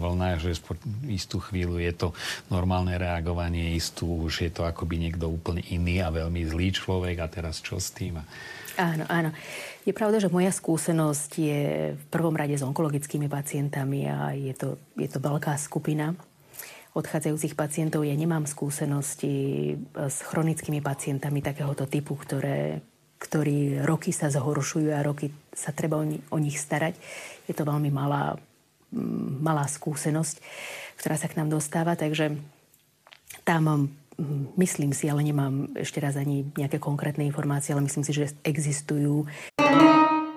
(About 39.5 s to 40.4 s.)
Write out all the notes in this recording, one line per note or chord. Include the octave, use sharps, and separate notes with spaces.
D4
C#4
E3
D#4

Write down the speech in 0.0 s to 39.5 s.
vlnách, že po istú chvíľu je to normálne reagovanie, istú už je to akoby niekto úplne iný a veľmi zlý človek a teraz čo s tým? Áno, áno. Je pravda, že moja skúsenosť je v prvom rade s onkologickými pacientami a je to, je to veľká skupina odchádzajúcich pacientov. Ja nemám skúsenosti s chronickými pacientami takéhoto typu, ktoré, ktorí roky sa zhoršujú a roky sa treba o, o nich starať. Je to veľmi malá, mm, malá skúsenosť, ktorá sa k nám dostáva, takže tam myslím si, ale nemám ešte raz ani nejaké konkrétne informácie, ale myslím si, že existujú